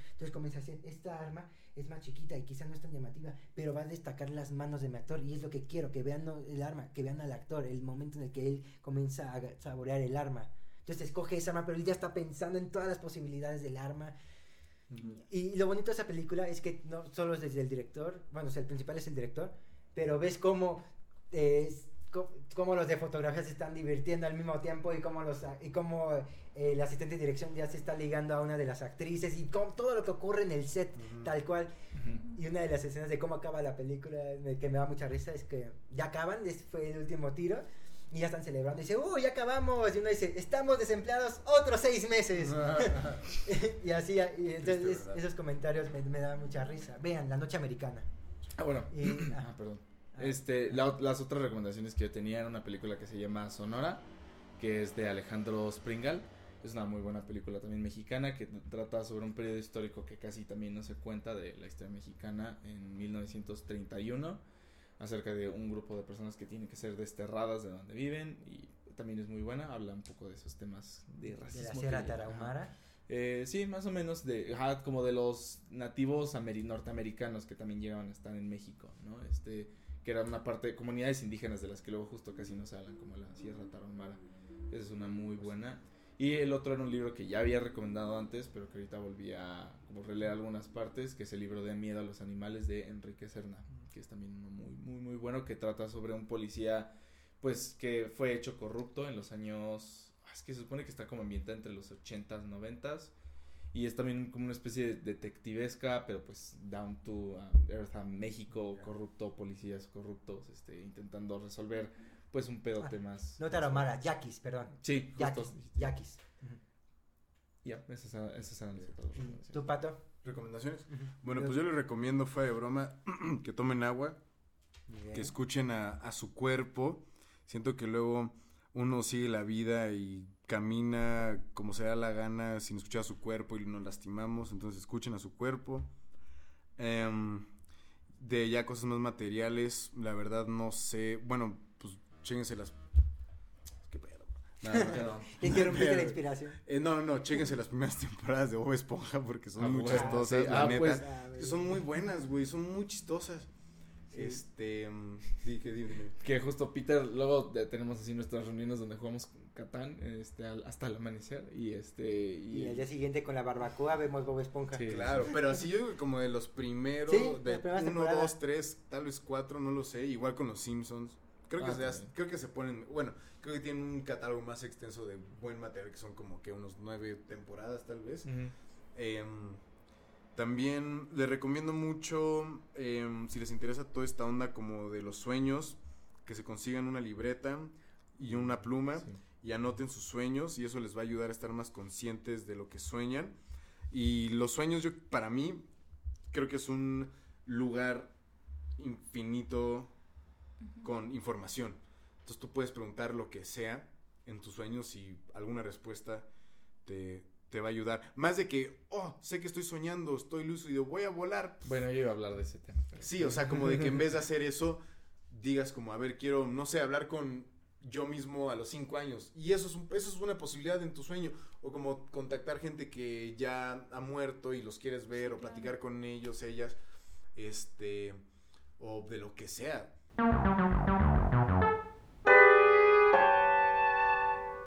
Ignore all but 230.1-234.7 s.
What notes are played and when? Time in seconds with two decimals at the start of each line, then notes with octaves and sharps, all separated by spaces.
230.19 A#3
230.32 C2
230.45 G3
230.58 F#3
230.71 G1
230.87 G3
230.99 D2
231.15 F#1
231.32 B2
231.48 F#2
231.62 A4
232.27 G4 G#4 B4 D5
233.13 C#5 G5 A5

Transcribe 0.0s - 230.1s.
Entonces comienza a decir, esta arma es más chiquita y quizá no es tan llamativa, pero va a destacar las manos de mi actor y es lo que quiero, que vean el arma, que vean al actor, el momento en el que él comienza a saborear el arma. Entonces escoge esa arma, pero él ya está pensando en todas las posibilidades del arma. Y lo bonito de esa película es que no solo es desde el director, bueno, o sea, el principal es el director, pero ves cómo eh, cómo los de fotografía se están divirtiendo al mismo tiempo y cómo los y cómo eh, el asistente de dirección ya se está ligando a una de las actrices y con todo lo que ocurre en el set tal cual. Y una de las escenas de cómo acaba la película que me da mucha risa es que ya acaban fue el último tiro y ya están celebrando y dice uy ya acabamos y uno dice estamos desempleados otros seis meses y así y entonces esos comentarios me, me dan mucha risa. Vean la noche americana. Ah bueno. Ah, perdón Este, las otras recomendaciones que yo tenía era una película que se llama Sonora, que es de Alejandro Springal. Es una muy buena película también mexicana que trata sobre un periodo histórico que casi también no se cuenta de la historia mexicana en 1931 acerca de un grupo de personas que tienen que ser desterradas de donde viven y también es muy buena, habla un poco de esos temas de racismo. ¿De la Sierra Tarahumara? Eh, sí, más o menos de, como de los nativos norteamericanos que también llegaban a estar en México, ¿no? Este, que era una parte de comunidades indígenas de las que luego justo casi no se hablan, como la Sierra Tarahumara. Esa es una muy buena. Y el otro era un libro que ya había recomendado antes, pero que ahorita volví a como releer algunas partes, que es el libro de Miedo a los Animales de Enrique Serna, que es también uno muy, muy, muy bueno, que trata sobre un policía, pues, que fue hecho corrupto en los años, ah, es que se supone que está como ambientada entre los 80s, 90s, y es también como una especie de detectivesca, pero pues down to Earth a México, corrupto, policías corruptos, este, intentando resolver pues un pedote ah, más. No Tarahumara, Yaquis, perdón. Sí, Yaquis. Yaquis. Ya, esas, esas eran las recomendaciones. ¿Tu pato? ¿Recomendaciones? Bueno, pues yo les recomiendo, fue de broma, que tomen agua, que escuchen a, a su cuerpo. Siento que luego uno sigue la vida y camina como se da la gana sin escuchar a su cuerpo y nos lastimamos, entonces escuchen a su cuerpo. Em, de ya cosas más materiales, la verdad no sé, bueno, pues chéquense las... ¿Qué pedo? No, no, la inspiración. Eh, no, no, chéquense las primeras temporadas de Bob Esponja porque son ah, muy chistosas, la ah, neta. Pues, ah, son muy buenas, güey, son muy chistosas. Este. Mm, que justo Peter, luego tenemos así nuestras reuniones donde jugamos Catán este, hasta el amanecer. Y este. Y, el día siguiente con la barbacoa vemos Bob Esponja. claro, pero así yo como de los primeros, de uno, dos, tres, tal vez cuatro, no lo sé. Igual con los Simpsons. Creo, que ah, se, creo que se ponen, bueno, creo que tienen un catálogo más extenso de buen material, que son como que unos nueve temporadas tal vez. eh, también les recomiendo mucho, em, si les interesa toda esta onda como de los sueños, que se consigan una libreta y una pluma y anoten sus sueños y eso les va a ayudar a estar más conscientes de lo que sueñan. Y los sueños, yo para mí, creo que es un lugar infinito con información. Entonces tú puedes preguntar lo que sea en tus sueños y alguna respuesta te, te va a ayudar. Más de que, oh, sé que estoy soñando, estoy lúcido, voy a volar. Bueno, yo iba a hablar de ese tema. Sí, o sea, como de que en vez de hacer eso, digas como, a ver, quiero, no sé, hablar con yo mismo a los cinco años. Y eso es, eso es una posibilidad en tu sueño. O como contactar gente que ya ha muerto y los quieres ver, o platicar con ellos, ellas, este, o de lo que sea.